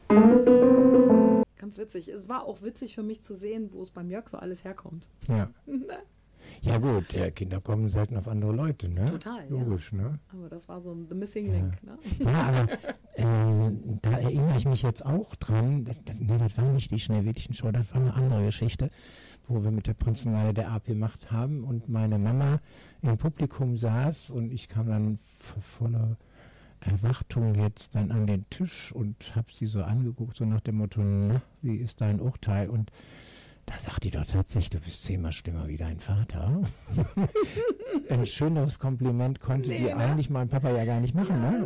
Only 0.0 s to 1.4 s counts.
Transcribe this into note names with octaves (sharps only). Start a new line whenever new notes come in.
G#3
A3
A#3
B3
B3
C4
C4
B3
A3